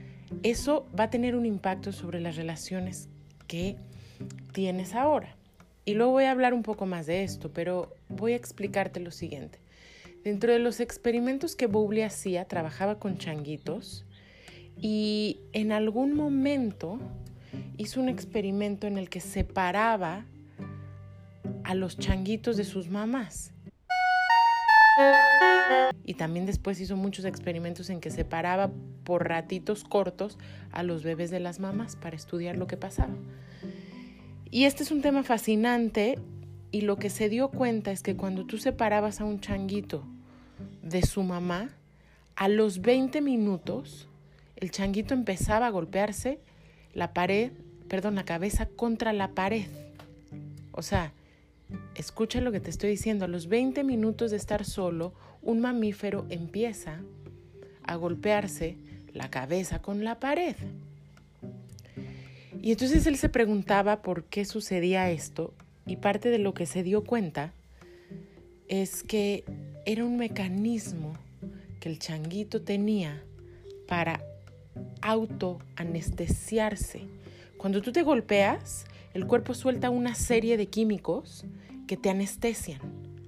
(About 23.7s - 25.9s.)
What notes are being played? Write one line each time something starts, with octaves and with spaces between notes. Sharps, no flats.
F#5
A#5
A5
C#4
A5
F#4
C4